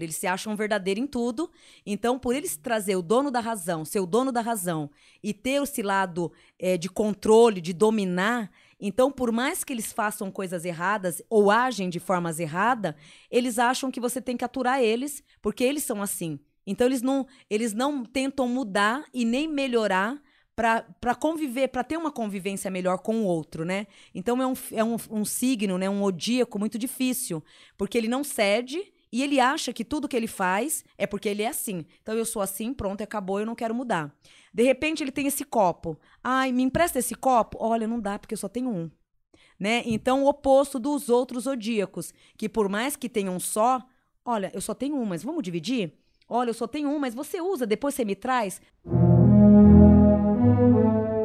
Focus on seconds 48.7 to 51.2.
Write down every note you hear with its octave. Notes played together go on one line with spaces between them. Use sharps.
E2 B2 F3
G#3
E2 B2
G#2 B3
A3